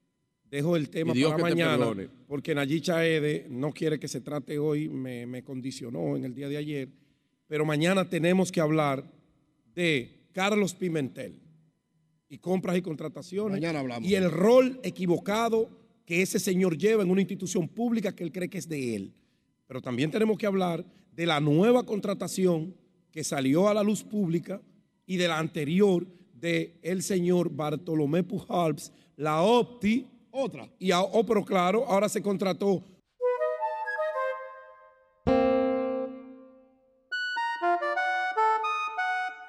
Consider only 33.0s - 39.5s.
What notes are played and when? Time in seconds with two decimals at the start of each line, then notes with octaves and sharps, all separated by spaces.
33.20 B4
33.38 D#5
33.61 A5
33.85 G#6
33.97 D#5
34.14 C5
35.27 A#3 C4
37.12 F#6
37.37 A#5
37.62 F4
37.82 D5
37.96 F#5
38.37 A4
38.64 D#6
38.98 F#5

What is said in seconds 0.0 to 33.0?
dejo el tema para que mañana, porque Nayib Chaede no quiere que se trate hoy, me, me condicionó en el día de ayer, pero mañana tenemos que hablar de Carlos Pimentel y compras y contrataciones Mañana hablamos. y el rol equivocado que ese señor lleva en una institución pública que él cree que es de él. Pero también tenemos que hablar de la nueva contratación que salió a la luz pública y de la anterior de el señor Bartolomé Pujals, la OPTI, Otra. y a- oh, pero claro, ahora se contrató